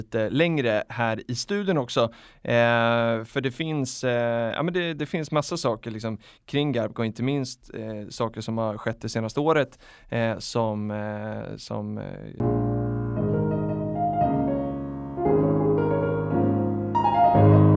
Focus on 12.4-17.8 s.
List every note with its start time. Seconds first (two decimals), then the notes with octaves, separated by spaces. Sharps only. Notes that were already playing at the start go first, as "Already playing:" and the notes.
Already playing: A#1 A#2 G#3
13.16 G#2 D#3 G#3 D#5
13.33 A#4
13.51 D#5
13.69 D#5
13.95 F5
14.13 F5
14.21 C#2 C#3 A#3 D#5
14.48 C#5
15.17 F4
15.25 G#1 G#2 D#3 C#4 G#4
15.43 C#5
15.60 G#4
15.78 A#4
15.91 C#5
16.03 A#4
16.30 G#2 F3 A#3 C#4
16.95 A#5
17.04 G#5
17.14 F5
17.24 D#5
17.34 G#1 G#2 G#3 D#4 C#5
17.52 D#5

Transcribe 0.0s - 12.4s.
lite längre här i studion också. Eh, för det finns, eh, ja, men det, det, finns massa saker liksom, kring Garbco, inte minst eh, saker som har skett det senaste året eh, som, eh, som eh,